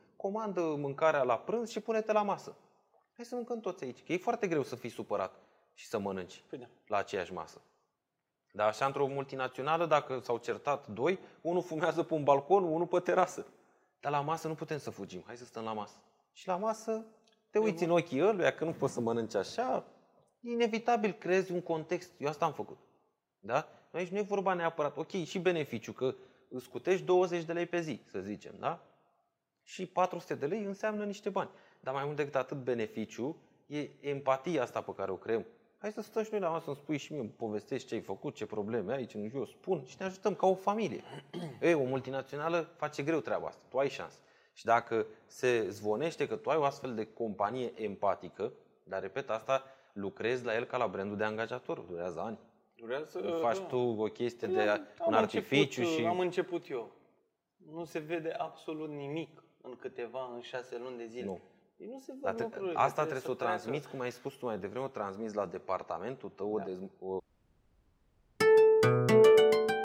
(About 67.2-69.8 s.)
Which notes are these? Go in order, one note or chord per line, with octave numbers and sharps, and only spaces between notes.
A4
A5
B2
A3
D5
F#5
C6
G5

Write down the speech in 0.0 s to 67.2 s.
Comandă mâncarea la prânz și pune-te la masă. Hai să mâncăm toți aici, că e foarte greu să fii supărat și să mănânci Păi da. la aceeași masă. Dar așa într-o multinațională, dacă s-au certat doi, unul fumează pe un balcon, unul pe terasă. Dar la masă nu putem să fugim, hai să stăm la masă. Și la masă te uiți în ochii ăluia că nu poți să mănânci așa. Inevitabil creezi un context. Eu asta am făcut. Da? Aici nu e vorba neapărat, ok, și beneficiu, că îți scutești 20 de lei pe zi, să zicem, da? Și 400 de lei înseamnă niște bani. Dar mai mult decât atât beneficiu, e empatia asta pe care o creăm. Hai să stăm și noi la masă, să-mi spui și mie, îmi povestești ce ai făcut, ce probleme ai, ce nu știu, eu spun și ne ajutăm ca o familie. Ei, o multinațională face greu treaba asta, tu ai șansă. Și dacă se zvonește că tu ai o astfel de companie empatică, dar repet, asta lucrezi la el ca la brandul de angajator, durează ani. Durează, Faci da. tu o chestie de Am- am un artificiu început, și... Am început eu. Nu se vede absolut nimic în câteva, în șase luni de zile. Nu. Deci nu se văd Dar te- lucrurile. asta trebuie să o treacă. transmiți, cum ai spus tu mai devreme, o transmiți la departamentul tău, o, dez, o,